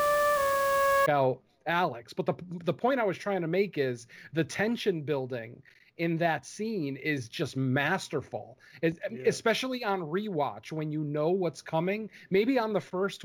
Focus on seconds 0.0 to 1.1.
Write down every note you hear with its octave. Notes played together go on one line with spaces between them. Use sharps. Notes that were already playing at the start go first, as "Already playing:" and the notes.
Already playing: D5
C#5